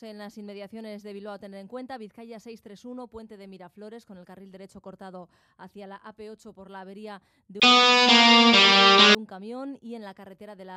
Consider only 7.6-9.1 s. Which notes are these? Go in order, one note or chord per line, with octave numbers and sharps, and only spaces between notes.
B3
A#3
G3
G#3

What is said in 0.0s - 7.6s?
en las inmediaciones de Bilbao a tener en cuenta. Vizcaya 631, puente de Miraflores, con el carril derecho cortado hacia la AP8 por la avería de